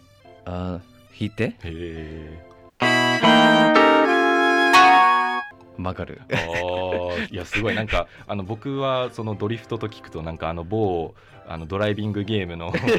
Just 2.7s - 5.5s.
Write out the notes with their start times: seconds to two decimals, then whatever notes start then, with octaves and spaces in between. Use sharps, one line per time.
2.82 B2 E4 B5
3.23 E3 A3 A#3 D#4 G5 B5
3.76 C#4 G4 A4 A#4
4.07 F4 G#5
4.73 B3 F#4 A#5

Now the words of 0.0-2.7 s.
あー引いてへえ